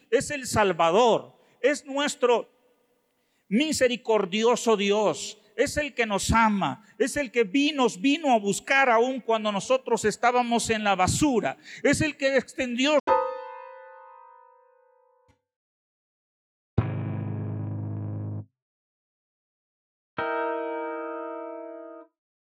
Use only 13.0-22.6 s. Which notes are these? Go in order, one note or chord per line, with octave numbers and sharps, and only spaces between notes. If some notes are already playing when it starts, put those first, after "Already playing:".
B4 C5 A5 A#5 D#6
G#2 C3 D#3 E3
D#4 E4 A#4 G5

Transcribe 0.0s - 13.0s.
Es el Salvador. Es nuestro misericordioso Dios es el que nos ama, es el que nos vino a buscar aún cuando nosotros estábamos en la basura, es el que extendió